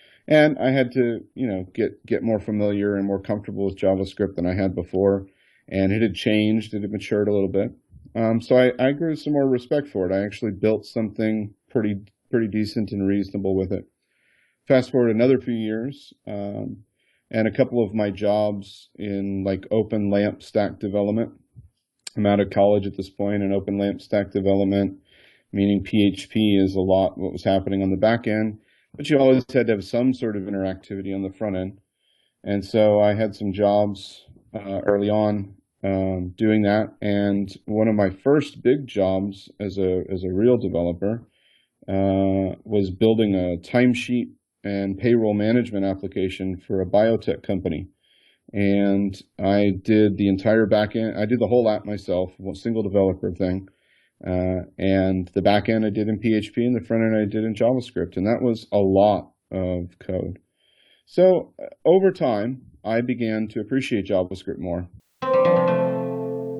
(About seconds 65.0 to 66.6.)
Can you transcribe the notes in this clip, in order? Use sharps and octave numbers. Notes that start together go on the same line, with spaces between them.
C4
G3
F3
C3
A3